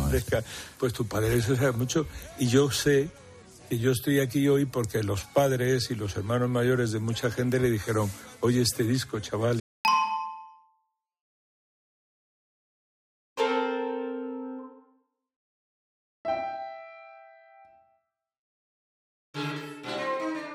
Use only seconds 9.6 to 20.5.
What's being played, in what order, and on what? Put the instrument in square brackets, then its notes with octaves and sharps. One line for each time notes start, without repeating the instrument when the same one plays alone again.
[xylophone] A5 C6
[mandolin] C4 A4 A#4 C5
[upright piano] E5 G5
[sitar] C#3 G#4 A4
A4
A#2 G3 E4
C4
D#4
D4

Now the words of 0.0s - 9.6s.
gente. Pues tu padre eso sabe mucho. Y yo sé que yo estoy aquí hoy porque los padres y los hermanos mayores de mucha gente le dijeron, oye, este disco, chaval,